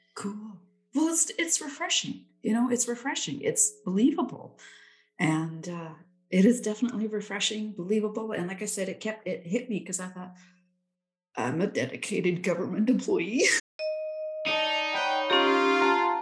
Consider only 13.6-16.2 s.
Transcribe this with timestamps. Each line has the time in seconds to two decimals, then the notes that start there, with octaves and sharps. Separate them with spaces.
13.79 D#5
14.47 D#4 D5 A5 C#7
14.94 C#5 F#5 G5 B5
15.30 C#4 F4 G4 A#4
15.80 F#5 A5 A#5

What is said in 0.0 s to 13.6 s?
Cool. Well, it's it's refreshing. You know, it's refreshing. It's believable, and uh, it is definitely refreshing, believable. And like I said, it kept it hit me because I thought I'm a dedicated government employee,